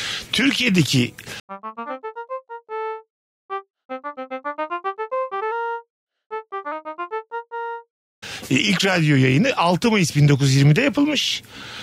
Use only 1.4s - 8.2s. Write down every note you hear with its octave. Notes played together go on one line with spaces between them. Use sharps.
G3
A3
A#3
D4
C4
A4
A#4
C5
A#4
A4
G4
C4
D4
C4
C4
D4
D#4
F4
G4
A4
C5
G4
A4
A#4
A4
G4
D4
D#4
D#4
F4
A4
A#4
A#4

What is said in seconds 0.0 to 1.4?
Türkiye'deki